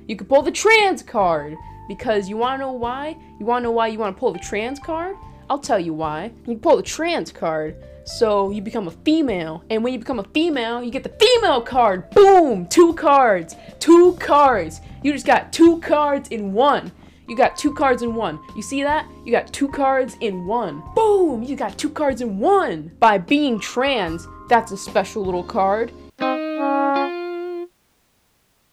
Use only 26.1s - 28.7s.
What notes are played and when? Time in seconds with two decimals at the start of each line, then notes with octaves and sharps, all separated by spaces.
26.21 C4 D#4
26.59 C#4
26.96 F4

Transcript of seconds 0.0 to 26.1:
You can pull the trans card. Because you want to know why? You want to know why you want to pull the trans card? I'll tell you why. You pull the trans card, so you become a female. And when you become a female, you get the female card. Boom! Two cards. Two cards. You just got two cards in one. You got two cards in one. You see that? You got two cards in one. Boom! You got two cards in one. By being trans, that's a special little card.